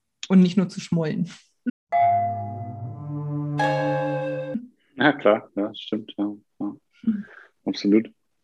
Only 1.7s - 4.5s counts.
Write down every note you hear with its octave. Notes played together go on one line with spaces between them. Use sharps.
G#2 B2 F5 G#5
D3
C5 C#5 D#5 G#5